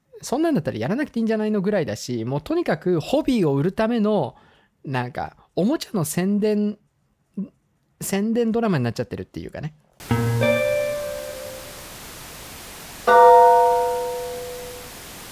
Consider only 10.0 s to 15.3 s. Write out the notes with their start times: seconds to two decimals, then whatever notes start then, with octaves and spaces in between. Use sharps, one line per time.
10.11 A#2
10.41 C5 D5
13.07 B4 F5 A#5 D6 F#6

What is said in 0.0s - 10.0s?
そんなんだったらやらなくていいんじゃないのぐらいだし、もうとにかくホビーを売るための、なんか、おもちゃの宣伝、宣伝ドラマになっちゃってるっていうかね。